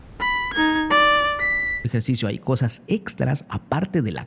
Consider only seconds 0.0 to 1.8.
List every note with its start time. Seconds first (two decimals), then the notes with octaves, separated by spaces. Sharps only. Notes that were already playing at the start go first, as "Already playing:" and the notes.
0.20 B5
0.53 D#4 G#6
0.90 D5
1.39 B6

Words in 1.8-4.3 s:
ejercicio, hay cosas extras aparte de la